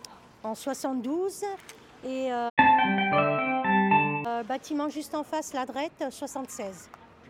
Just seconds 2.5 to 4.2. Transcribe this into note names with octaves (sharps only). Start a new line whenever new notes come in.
C4 A5
G5
G3
G5
D3 D5
E5
C4 G5
G3 A5
D3 A5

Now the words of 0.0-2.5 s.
en 72 et